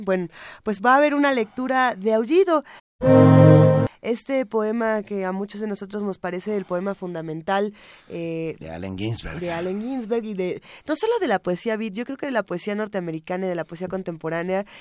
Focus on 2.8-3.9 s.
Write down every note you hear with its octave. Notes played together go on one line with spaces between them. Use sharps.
A2 D#3 C4